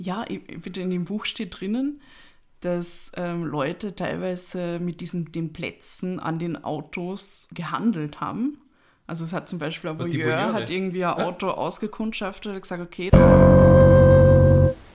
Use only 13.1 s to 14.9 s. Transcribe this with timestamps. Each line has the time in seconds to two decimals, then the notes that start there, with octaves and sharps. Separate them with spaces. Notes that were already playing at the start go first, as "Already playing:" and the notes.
13.13 F#1 E2 C5